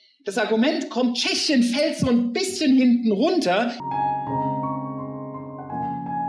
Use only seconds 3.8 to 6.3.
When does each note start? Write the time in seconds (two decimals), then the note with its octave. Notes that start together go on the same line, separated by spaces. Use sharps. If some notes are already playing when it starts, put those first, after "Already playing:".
Already playing: C#3 F#3 C4 A#5
3.91 G#5
4.27 C#3 G#3 C4 A#5
4.63 C#6
4.99 C6
5.34 C6
5.58 F#5
5.70 C#3 F3 A#3 C#4 G#5
6.06 G#5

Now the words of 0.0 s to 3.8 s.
das Argument kommt, Tschechien fällt so ein bisschen hinten runter.